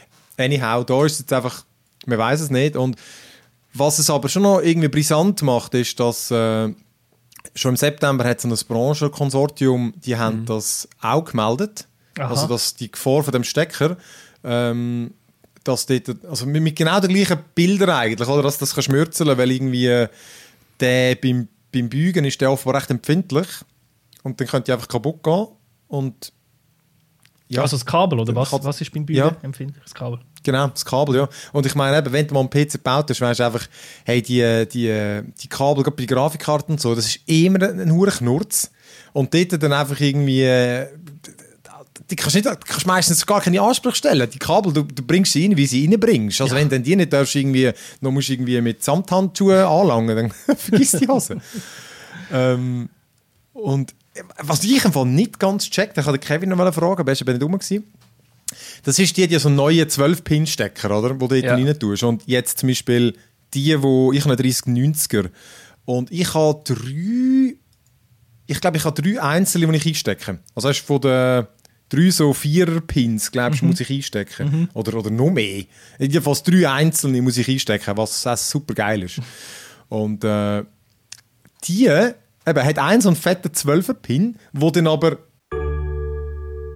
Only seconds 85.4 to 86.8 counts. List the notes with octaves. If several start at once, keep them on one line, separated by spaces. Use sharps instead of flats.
D2 D3 F#4 A4 D6 G#6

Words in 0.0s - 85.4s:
Anyhow, da ist es jetzt einfach, man weiß es nicht. Und was es aber schon noch irgendwie brisant macht, ist, dass äh, schon im September hat es ein Branchenkonsortium, die haben das auch gemeldet. Aha. Also, dass die Gefahr von dem Stecker, ähm, dass dort, also mit, mit genau den gleichen Bildern eigentlich, oder, dass das kann schmürzeln, weil irgendwie äh, der beim, beim Bügen ist der offenbar recht empfindlich und dann könnte die einfach kaputt gehen und ja. Also das Kabel, oder was? Kann- Was ist beim Bügeln Ja. empfindlich? Das Kabel. Genau, das Kabel, ja. Und ich meine, eben, wenn du mal einen PC gebaut hast, weißt du einfach, hey, die, die, die Kabel, gerade bei Grafikkarten und so, das ist immer ein, ein hoher Knurz. Und dort dann einfach irgendwie, äh, die kannst, nicht, du kannst meistens gar keine Ansprüche stellen. Die Kabel, du, du bringst sie rein, wie sie reinbringst. Also wenn dann die nicht darfst, irgendwie, noch musst du irgendwie mit Samthandschuhen anlangen, dann vergiss die Hose. ähm, und was ich im Fall nicht ganz checkt, ich wollte Kevin noch mal fragen, aber er war nicht rum. gewesen. Das ist die, die so neuen 12-Pin-Stecker, oder? Wo du Ja. rein tust. Und jetzt zum Beispiel die, wo ich habe einen 3090er und ich habe drei, ich glaube, ich habe drei einzelne, die ich einstecke. Also hast du von den drei so Vierer-Pins, glaubst du, muss ich einstecken. Oder, oder noch mehr. Jedenfalls drei einzelne muss ich einstecken, was super geil ist. Und äh, die eben, hat einen so einen fetten 12er-Pin, wo dann aber